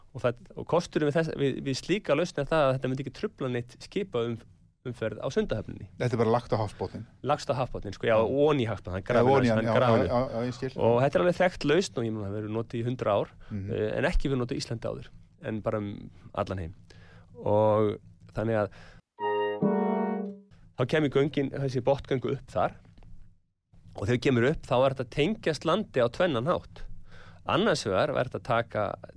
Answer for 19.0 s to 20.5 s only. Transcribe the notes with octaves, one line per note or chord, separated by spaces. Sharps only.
G#2 G#4 A#5
G3 A3 A#3 F#4 G#4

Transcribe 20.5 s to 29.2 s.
þá kemur göngin, þessi botgöngu upp þar og þegar kemur upp þá er þetta tengjast landi á tvennan hátt. Annars vegar er þetta taka